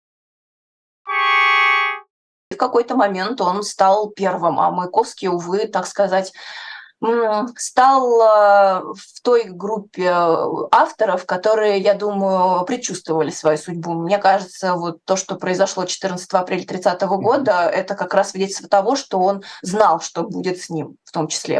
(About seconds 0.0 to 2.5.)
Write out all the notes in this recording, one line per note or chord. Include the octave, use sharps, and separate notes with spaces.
G4 G#4 C#6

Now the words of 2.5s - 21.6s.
в какой-то момент он стал первым, а Маяковский, увы, так сказать, стал э, в той группе авторов, которые, я думаю, предчувствовали свою судьбу. Мне кажется, вот то, что произошло 14 апреля 30 года, это как раз свидетельство того, что он знал, что будет с ним том числе.